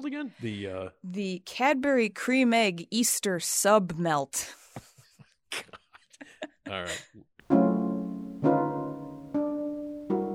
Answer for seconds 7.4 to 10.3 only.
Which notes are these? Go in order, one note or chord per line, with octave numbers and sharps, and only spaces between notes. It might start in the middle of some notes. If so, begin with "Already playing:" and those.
F#3 A3 C4 C#4 E4 F4
D3 D#3 C#4 D#4 F4 B4
D4
G3 E4 F#4 A#4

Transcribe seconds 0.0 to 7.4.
again? The uh, The Cadbury cream egg Easter sub melt. All right.